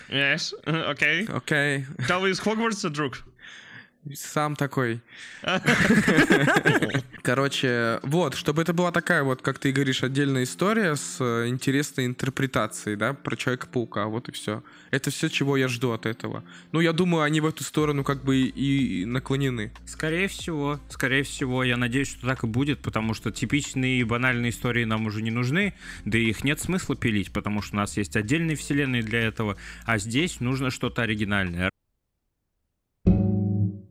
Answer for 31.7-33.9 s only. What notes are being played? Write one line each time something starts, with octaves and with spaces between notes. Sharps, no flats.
G#2 F#3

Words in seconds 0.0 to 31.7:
Yes, окей. Окей. Да вы из Хогвартса, друг? Сам такой. Короче, вот, чтобы это была такая вот, как ты говоришь, отдельная история с э, интересной интерпретацией, да, про Человека-паука, вот и все. Это все, чего я жду от этого. Ну, я думаю, они в эту сторону как бы и и наклонены. Скорее всего, скорее всего, я надеюсь, что так и будет, потому что типичные и банальные истории нам уже не нужны, да и их нет смысла пилить, потому что у нас есть отдельные вселенные для этого, а здесь нужно что-то оригинальное.